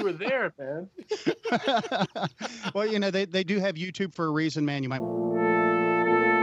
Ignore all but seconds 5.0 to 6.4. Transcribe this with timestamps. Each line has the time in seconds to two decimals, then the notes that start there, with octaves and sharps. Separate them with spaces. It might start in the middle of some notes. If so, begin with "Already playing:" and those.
Already playing: A#2 F3 A3
5.34 A4
6.04 A#2 A3 C4 F4 A4 A#4